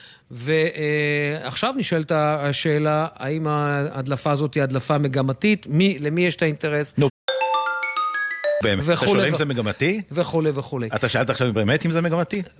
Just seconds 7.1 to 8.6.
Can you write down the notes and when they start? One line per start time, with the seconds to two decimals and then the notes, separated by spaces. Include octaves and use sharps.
7.28 C5
7.41 A5
7.54 D6
7.66 F6
7.83 C#7
7.97 D#6
8.14 G#6
8.31 B6
8.44 D5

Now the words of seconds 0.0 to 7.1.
ועכשיו נשאלת השאלה, האם ההדלפה הזאת היא הדלפה מגמתית, מי, למי יש את האינטרס, נו